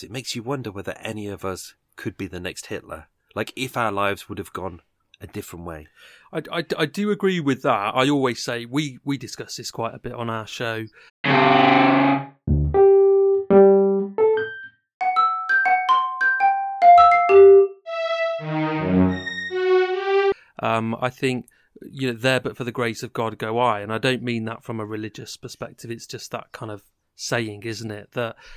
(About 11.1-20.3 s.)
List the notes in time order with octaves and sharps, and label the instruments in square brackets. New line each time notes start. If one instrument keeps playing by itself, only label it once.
[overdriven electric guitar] C#3 G4
[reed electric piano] D2
G4
G3
A4
G6
[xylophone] F#5
E6
G6
F#5
C6
G6
G5
F5
E6
C7
G4
[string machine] E5
D#3
F#2
A#6
F#4
G4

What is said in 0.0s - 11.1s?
It makes you wonder whether any of us could be the next Hitler. Like if our lives would have gone a different way. I, I, I, do agree with that. I always say we, we discuss this quite a bit on our show.